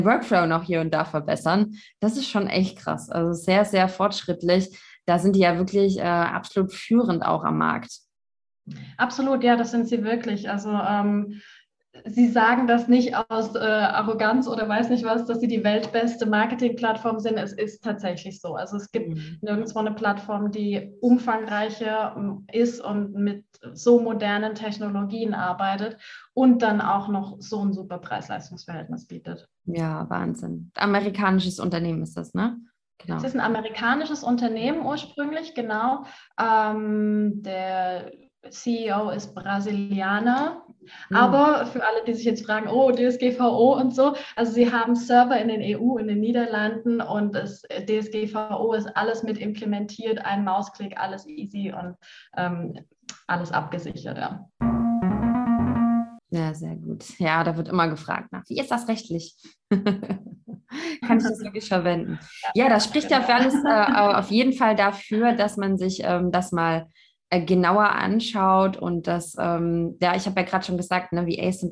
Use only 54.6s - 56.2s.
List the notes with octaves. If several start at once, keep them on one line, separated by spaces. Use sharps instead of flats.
C#2 B2 A#3
F#3
C#2 B2 G#3
A#3
B3
A#3
F#2 C#3 A#3
B3
A#3